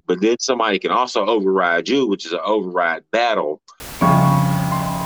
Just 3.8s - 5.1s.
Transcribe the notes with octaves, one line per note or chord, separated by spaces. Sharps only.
G1 F2 C#3 C#6
C6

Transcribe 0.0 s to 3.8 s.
But then somebody can also override you, which is an override battle,